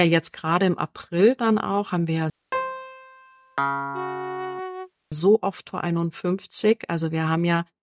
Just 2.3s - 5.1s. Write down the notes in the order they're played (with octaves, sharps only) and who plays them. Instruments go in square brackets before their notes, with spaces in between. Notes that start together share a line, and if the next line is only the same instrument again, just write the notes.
[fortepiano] C5
[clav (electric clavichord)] C#3
[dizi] F#4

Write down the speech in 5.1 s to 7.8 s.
so oft Tor 51, also wir haben ja